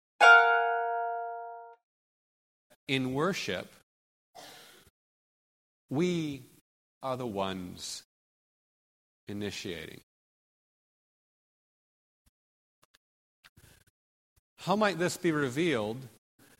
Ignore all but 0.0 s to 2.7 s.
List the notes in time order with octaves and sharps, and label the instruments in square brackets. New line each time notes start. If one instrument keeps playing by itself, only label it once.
[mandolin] A#4 F5 F#5 G#5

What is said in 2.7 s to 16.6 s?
in worship we are the ones initiating. How might this be revealed